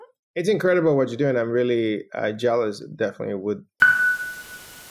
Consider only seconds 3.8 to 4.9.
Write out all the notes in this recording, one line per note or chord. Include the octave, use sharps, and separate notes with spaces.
F#6